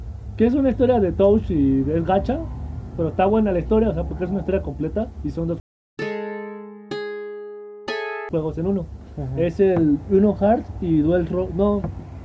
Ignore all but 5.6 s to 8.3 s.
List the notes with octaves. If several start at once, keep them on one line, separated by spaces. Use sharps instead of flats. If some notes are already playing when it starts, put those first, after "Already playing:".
G#3 A4
G#4
G#4 A4 E5 G#5